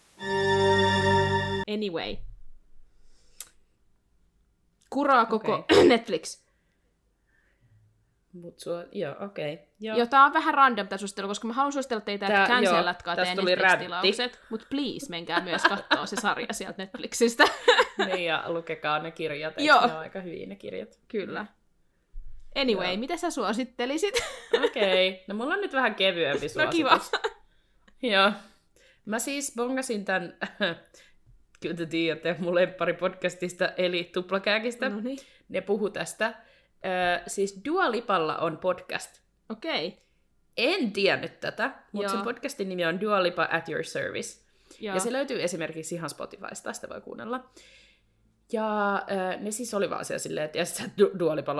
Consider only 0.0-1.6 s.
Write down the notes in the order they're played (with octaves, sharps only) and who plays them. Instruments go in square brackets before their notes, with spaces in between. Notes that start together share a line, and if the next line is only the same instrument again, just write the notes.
[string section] G1 G3 A#5 A6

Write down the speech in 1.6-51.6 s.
Anyway. Kuraa koko Okei. Netflix. Mut sua, joo, okei. Okay. Joo. Joo, tää on vähän random tää suosittelu, koska mä haluan suositella teitä, että cancelatkaa teidän Netflix-tilaukset, mutta please menkää myös katsoa se sarja sieltä Netflixistä. niin, ja lukekaa ne kirjat, Joo. ne ole aika hyviä ne kirjat? Kyllä. Anyway, Joo. mitä sä suosittelisit? Okei, okay. no mulla on nyt vähän kevyempi No kiva. suositus. Joo. Mä siis bongasin tän, kyllä te tiedätte, mun lemppari podcastista, eli Tuplakääkistä. no niin. Ne puhu tästä. Ö, siis Dua Lipalla on podcast. Okei. Okay. En tiennyt tätä, mutta sen podcastin nimi on Dua Lipa at your service. Joo. Ja se löytyy esimerkiksi ihan Spotifysta, sitä voi kuunnella. Ja äh, ne siis oli vaan siellä silleen, että ja sit se Du-